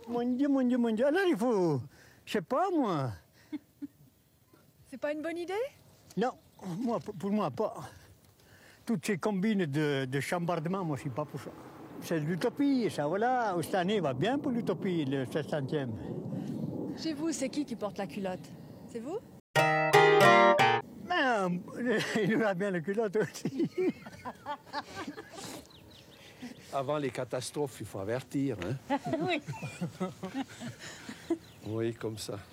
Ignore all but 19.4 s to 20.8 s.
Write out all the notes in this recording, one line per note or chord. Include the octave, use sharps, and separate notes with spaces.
D#3 E5
D#3 F4 G4 G#4
G3 A#3 F4
A#2 G#4 A4 G5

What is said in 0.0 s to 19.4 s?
Mon Dieu, mon Dieu, mon Dieu. Alors, il faut. Je sais pas, moi. C'est pas une bonne idée? Non, moi, pour moi, pas. Toutes ces combines de, de chambardement, moi, je suis pas pour ça. C'est l'utopie, ça, voilà. Cette année va bien pour l'utopie, le 700e. Chez vous, c'est qui qui porte la culotte? C'est vous?